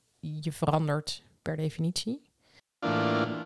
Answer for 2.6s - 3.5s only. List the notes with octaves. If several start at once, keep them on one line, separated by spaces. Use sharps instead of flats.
A2 E3 A#3 D4 F4